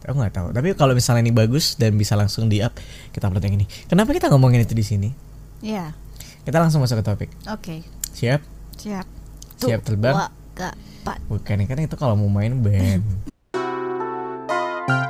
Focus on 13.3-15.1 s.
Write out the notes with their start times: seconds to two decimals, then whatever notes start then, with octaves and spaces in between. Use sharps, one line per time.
13.54 C3 E4 F#4
14.00 A4
14.49 F4 D#5 B5 C6
14.88 C3 G5 F6